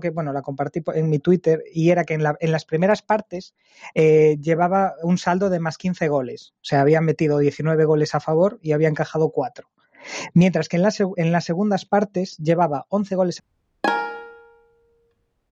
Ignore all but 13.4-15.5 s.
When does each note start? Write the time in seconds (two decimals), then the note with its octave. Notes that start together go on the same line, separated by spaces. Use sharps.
13.84 A#4 G#5